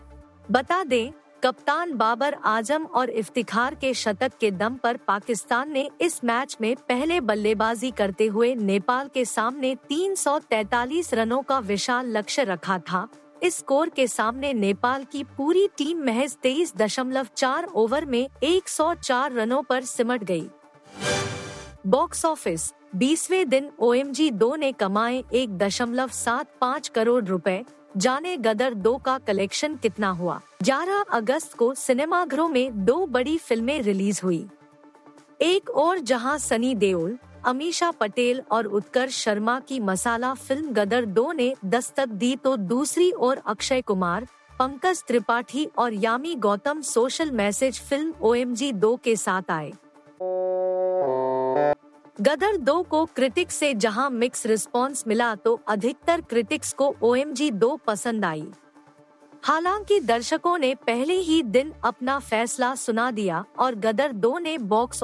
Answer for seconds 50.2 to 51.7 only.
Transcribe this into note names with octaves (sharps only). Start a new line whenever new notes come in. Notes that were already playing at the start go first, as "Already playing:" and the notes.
Already playing: F#3
C#3
C3
D3